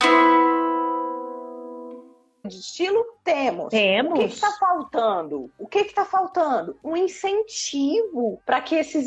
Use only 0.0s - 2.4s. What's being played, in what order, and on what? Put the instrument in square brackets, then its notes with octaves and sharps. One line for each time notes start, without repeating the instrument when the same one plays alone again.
[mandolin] B3 C4 E4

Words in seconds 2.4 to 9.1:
de estilo, temos. Temos. O que está faltando? O que está faltando? Um incentivo para que esses